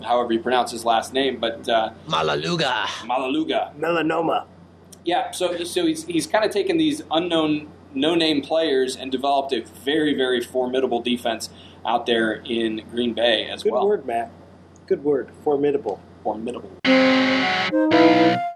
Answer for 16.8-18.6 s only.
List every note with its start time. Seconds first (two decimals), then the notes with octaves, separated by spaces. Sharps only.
16.85 F#3 G#3 C4 C5
17.41 F#5
17.71 D#4 C5
17.92 B1 E4 B4 F5